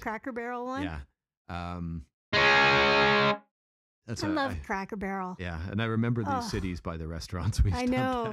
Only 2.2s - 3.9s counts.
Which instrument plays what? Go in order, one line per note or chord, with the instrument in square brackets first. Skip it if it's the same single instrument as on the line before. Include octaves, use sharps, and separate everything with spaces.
[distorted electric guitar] G#3 C#4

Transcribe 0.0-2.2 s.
Cracker Barrel one? Yeah. Um,